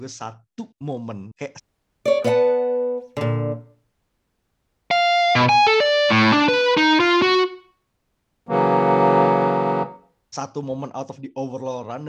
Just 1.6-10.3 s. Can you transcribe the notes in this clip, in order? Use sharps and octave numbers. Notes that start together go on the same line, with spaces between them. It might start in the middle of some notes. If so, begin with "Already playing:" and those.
C#5 D5
B3 B4 D#5 F5 F#5 A5
A#2 D3
F5
B2
G#5
A4
D5
A2
D4
B4
D#4
F4
F#4
C#3 E3 F#3 A#3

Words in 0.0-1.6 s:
gue satu momen, kayak